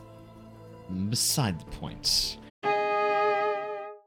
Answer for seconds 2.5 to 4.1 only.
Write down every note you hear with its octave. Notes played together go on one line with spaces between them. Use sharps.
G#4 D#5